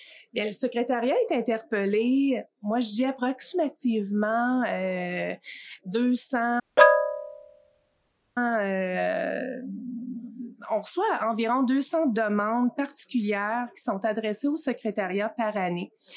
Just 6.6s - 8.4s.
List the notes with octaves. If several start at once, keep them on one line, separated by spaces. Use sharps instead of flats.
C5 D5 D#5 B5 D#6 G#6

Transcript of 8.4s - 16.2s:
euh, on reçoit environ 200 demandes particulières qui sont adressées au secrétariat par année